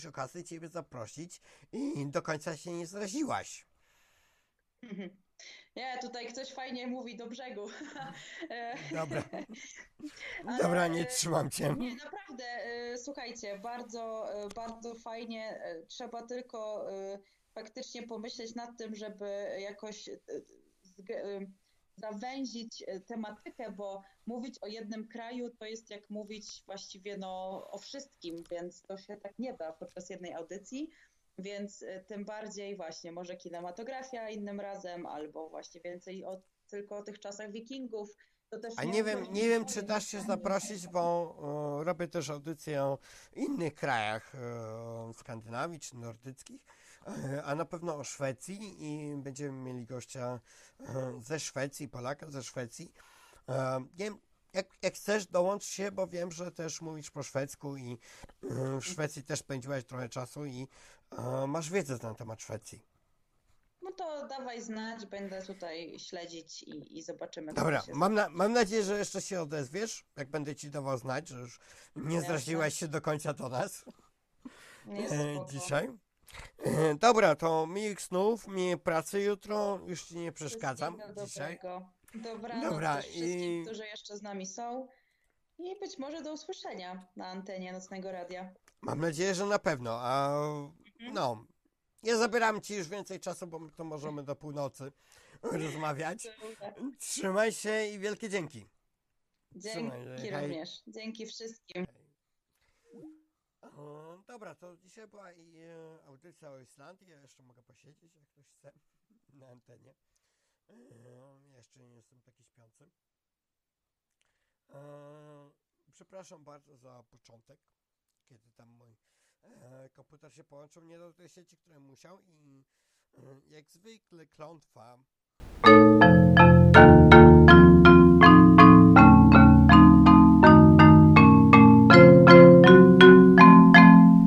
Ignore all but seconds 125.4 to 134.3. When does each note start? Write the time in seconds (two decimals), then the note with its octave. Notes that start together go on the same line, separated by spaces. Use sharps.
125.64 A#2 A3 D#4 A4 C#5
126.01 F2 C3 F3
126.37 F2 C3 F3
126.74 D#2 D#3 A#3 F4 A4
127.11 D#2 D#3 A#3 F4 A4
127.48 F3 C4 F4
127.85 F3 C4 F4
128.21 A2 F3 C4 D#4
128.59 A2 F3 C4 D#4
128.96 D#2 C#3 A3 C#4
129.32 D#2 C#3 A3 C#4
129.69 F3 A3 C4 D#4
130.06 F3 A3 C4 D#4
130.43 F#2 D#3 A3 D#4
130.79 F#2 D#3 A3 D#4
131.16 A#2 A3 C#4
131.53 A#2 A3 C#4
131.90 C#3 F3 C4 F4 C5
132.27 C#3 F3 C4 F4 C5
132.64 F#3 C4 F#4
133.01 F#3 C4 F#4
133.38 F3 A3 C4
133.74 F3 A3 C4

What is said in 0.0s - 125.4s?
okazję Ciebie zaprosić i do końca się nie zraziłaś. Nie, tutaj ktoś fajnie mówi do brzegu. Dobra. Ale, Dobra, nie trzymam cię. Nie, naprawdę, e, słuchajcie, bardzo, e, bardzo fajnie. E, trzeba tylko faktycznie pomyśleć nad tym, żeby jakoś zawęzić tematykę, bo mówić o jednym kraju to jest jak mówić właściwie no, o wszystkim, więc to się tak nie da podczas jednej audycji. Więc y, tym bardziej właśnie może kinematografia innym razem, albo właśnie więcej o, tylko o tych czasach wikingów. A nie wiem, nie wiem, czy dasz się zaprosić, bo o, robię też audycję o innych krajach o, Skandynawii czy nordyckich, e, a na pewno o Szwecji i będziemy mieli gościa e, ze Szwecji, Polaka ze Szwecji. E, nie wiem, jak, jak chcesz, dołącz się, bo wiem, że też mówisz po szwedzku i y, w Szwecji też spędziłaś trochę czasu i y, masz wiedzę na temat Szwecji. No to dawaj znać, będę tutaj śledzić i, i zobaczymy. Dobra, mam, na, mam nadzieję, że jeszcze się odezwiesz, jak będę ci dawał znać, że już nie zraziłaś się do końca do nas e, dzisiaj. E, dobra, to miłych snów, miłej pracy jutro, już ci nie przeszkadzam dzisiaj. Dobrego. Dobranoc Dobra, wszystkim, i... którzy jeszcze z nami są. I być może do usłyszenia na antenie Nocnego Radia. Mam nadzieję, że na pewno. A mhm. no, nie zabieram ci już więcej czasu, bo to możemy do północy rozmawiać. Trzymaj się i wielkie dzięki. Dzięki również. Dzięki wszystkim. dobra, to dzisiaj była i e, audycja o Islandii. Ja jeszcze mogę posiedzieć, jak ktoś chce, na antenie. Ja jeszcze nie jestem taki śpiący. Przepraszam bardzo za początek, kiedy tam mój e, komputer się połączył nie do tej sieci, której musiał i e, jak zwykle klątwa,